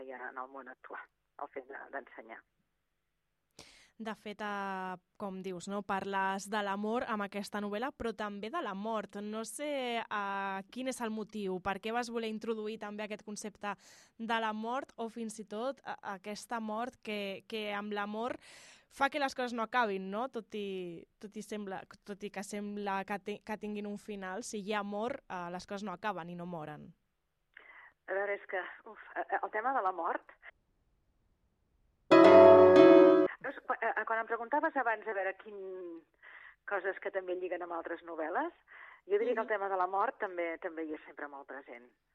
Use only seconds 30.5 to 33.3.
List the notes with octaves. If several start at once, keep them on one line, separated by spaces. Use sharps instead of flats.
F#3 E4 D#5
G2 G#4 E5
D#4 E4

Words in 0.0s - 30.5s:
hi ha en el món actual, el fet d'ensenyar. De fet, eh, com dius, no parles de l'amor amb aquesta novel·la, però també de la mort. No sé eh, quin és el motiu, per què vas voler introduir també aquest concepte de la mort o fins i tot eh, aquesta mort que, que amb l'amor fa que les coses no acabin, no? Tot i, tot i, sembla, tot i que sembla que, te, que tinguin un final, si hi ha amor, eh, les coses no acaben i no moren. A veure, és que uf, eh, el tema de la mort...